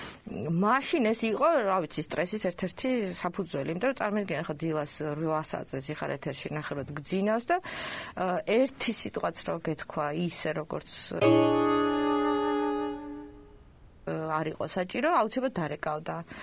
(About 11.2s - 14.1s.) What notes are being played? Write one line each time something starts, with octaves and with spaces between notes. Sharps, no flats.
A#2 D4 E4 G#4 C#5 D#5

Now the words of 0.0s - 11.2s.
მაშინ ეს იყო, რა ვიცი, სტრესის ერთ-ერთი საფუძველი, იმიტომ რომ წარმოიდგინე ხა დილას 8 საათზე ზიხარ ეთერში ნახევრად გძინავს და ერთი სიტყვაც რო გეთქვა ისე როგორც